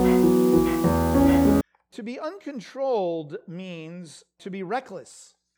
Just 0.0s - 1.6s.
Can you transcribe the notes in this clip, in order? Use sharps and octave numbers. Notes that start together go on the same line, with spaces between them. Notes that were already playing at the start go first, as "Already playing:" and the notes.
Already playing: F#3 B3
E3
E3
E2
C#4
G#3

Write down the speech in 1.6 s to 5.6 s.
To be uncontrolled means to be reckless.